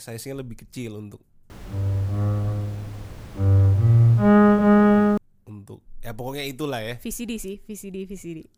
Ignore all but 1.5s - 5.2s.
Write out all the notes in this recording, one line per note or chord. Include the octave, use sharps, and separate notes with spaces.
G2
G#2
G2
A#2
G#3
G#3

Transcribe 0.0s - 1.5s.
size nya lebih kecil untuk